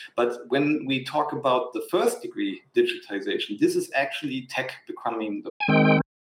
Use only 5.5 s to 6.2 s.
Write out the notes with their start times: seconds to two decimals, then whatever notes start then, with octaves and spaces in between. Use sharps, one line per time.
5.60 G#5
5.68 D#3 G#3 C4 G5